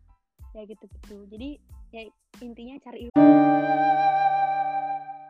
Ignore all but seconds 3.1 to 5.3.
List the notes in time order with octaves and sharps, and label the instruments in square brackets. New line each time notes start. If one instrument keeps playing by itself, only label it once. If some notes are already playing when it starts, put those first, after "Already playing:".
[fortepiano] D3 D4 D#4 [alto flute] G5